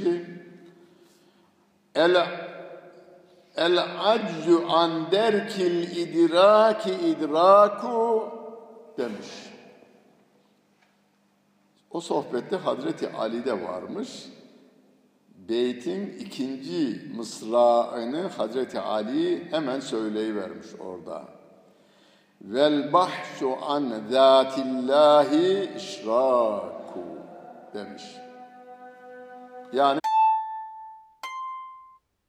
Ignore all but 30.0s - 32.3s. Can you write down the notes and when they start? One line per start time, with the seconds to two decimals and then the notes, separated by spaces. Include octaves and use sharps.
30.04 A5
31.23 C6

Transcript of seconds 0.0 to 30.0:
ki el el aczu an derkil idraki idraku demiş. O sohbette Hazreti Ali de varmış. Beytin ikinci mısrağını Hazreti Ali hemen söyleyivermiş orada. Vel bahsu an zatillahi işraku demiş. Yani